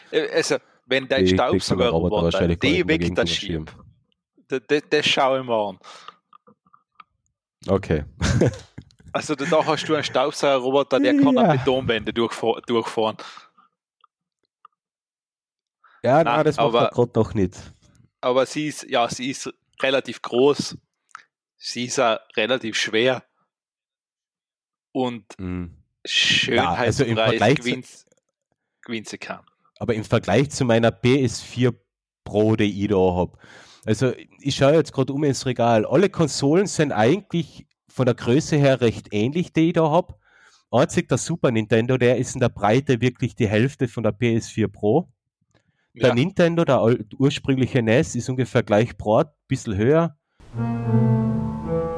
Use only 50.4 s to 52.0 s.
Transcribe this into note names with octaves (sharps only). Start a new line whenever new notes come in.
A#2 A#3
B2 A3
D#2
E3